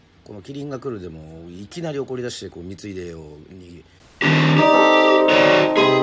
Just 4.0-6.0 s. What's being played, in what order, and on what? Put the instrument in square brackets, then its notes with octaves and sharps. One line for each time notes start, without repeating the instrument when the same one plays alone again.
[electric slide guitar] D#3 D4 G4
[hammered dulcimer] D#4 D5 [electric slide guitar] G4
[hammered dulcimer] C4 A4
[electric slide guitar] F#4 C#5 D5
[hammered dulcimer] C3 C5 B5 [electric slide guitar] G#4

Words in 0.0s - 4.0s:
この「キリンが来る」でもいきなり怒り出してこう光秀をに